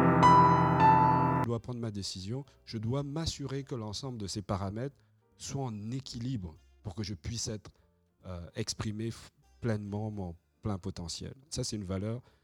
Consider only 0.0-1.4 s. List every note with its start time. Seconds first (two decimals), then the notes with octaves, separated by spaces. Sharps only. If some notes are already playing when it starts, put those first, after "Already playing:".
Already playing: F1 F2 C3 E3
0.23 B5
0.80 A5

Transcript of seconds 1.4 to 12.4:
dois prendre ma décision, je dois m'assurer que l'ensemble de ces paramètres soient en équilibre pour que je puisse être euh, exprimé pleinement mon plein potentiel. Ça, c'est une valeur